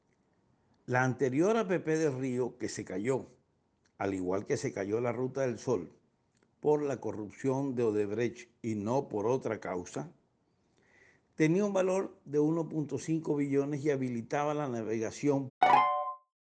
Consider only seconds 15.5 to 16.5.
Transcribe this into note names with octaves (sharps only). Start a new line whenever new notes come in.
D5 F#5 G#5 B5 C6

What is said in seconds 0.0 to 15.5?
La anterior APP del río que se cayó, al igual que se cayó la Ruta del Sol, por la corrupción de Odebrecht y no por otra causa, tenía un valor de 1.5 billones y habilitaba la navegación